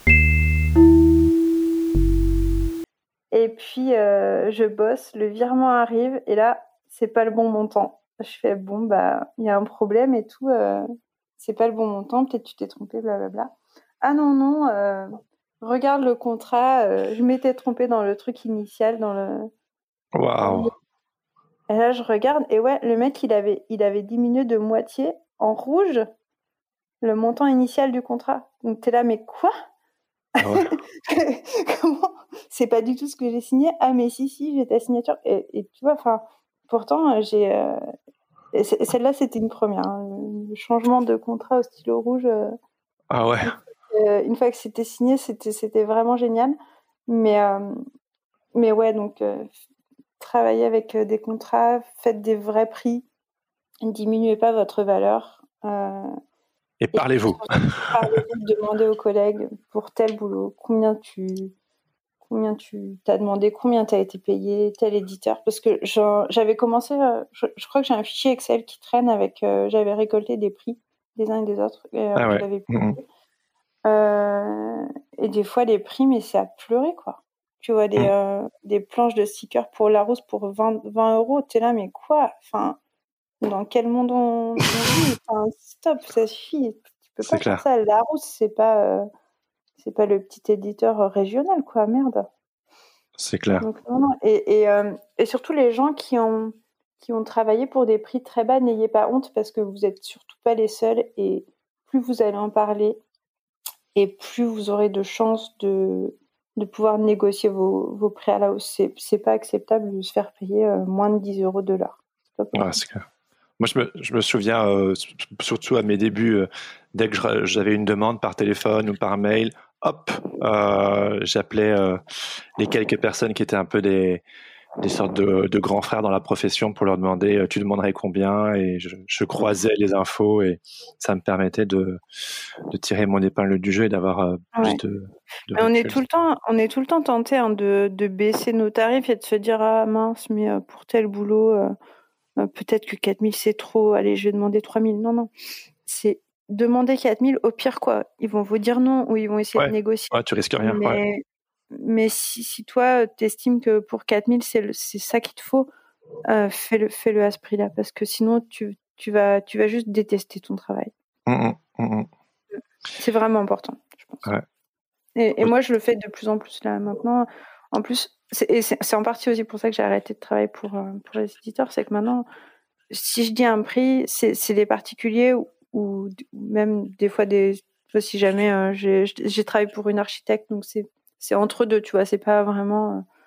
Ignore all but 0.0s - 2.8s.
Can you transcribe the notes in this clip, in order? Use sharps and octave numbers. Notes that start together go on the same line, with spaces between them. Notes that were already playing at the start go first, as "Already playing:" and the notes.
D#2 C7 E7
E4
F#1